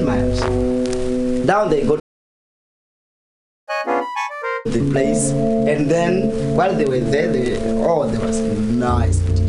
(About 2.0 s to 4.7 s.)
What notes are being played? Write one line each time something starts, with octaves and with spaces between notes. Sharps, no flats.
C#5 D#5 G#5 F#6
B3 C#4 D4 F4 G#4
B5
G#5 A5 B5 C#6
D5
A#4 C5